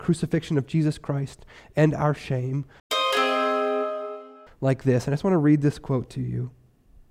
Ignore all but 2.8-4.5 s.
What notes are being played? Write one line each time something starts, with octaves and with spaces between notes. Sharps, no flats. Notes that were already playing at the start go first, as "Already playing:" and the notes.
C5 D#5
C4 F4 G#4